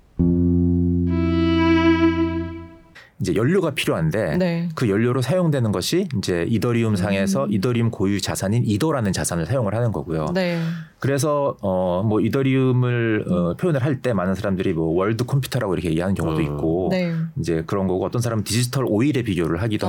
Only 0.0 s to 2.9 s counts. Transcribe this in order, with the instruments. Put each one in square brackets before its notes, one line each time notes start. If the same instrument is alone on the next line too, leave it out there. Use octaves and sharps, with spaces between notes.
[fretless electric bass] F2
[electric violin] E4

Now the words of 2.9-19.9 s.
이제 연료가 필요한데 네. 그 연료로 사용되는 것이 이제 이더리움 상에서 음. 이더리움 고유 자산인 이더라는 자산을 사용을 하는 거고요. 네. 그래서 어뭐 이더리움을 어, 표현을 할 때 많은 사람들이 뭐 world computer라고 이렇게 얘기하는 경우도 음. 있고 네. 이제 그런 거고 어떤 사람은 디지털 오일에 비교를 하기도 어.